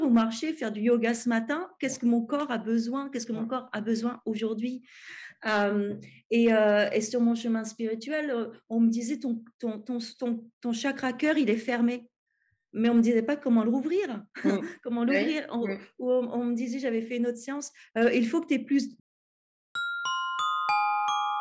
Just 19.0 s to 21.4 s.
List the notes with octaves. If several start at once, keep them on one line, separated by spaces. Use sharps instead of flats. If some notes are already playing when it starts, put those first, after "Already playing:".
F6
C6
D#6
G#5
D6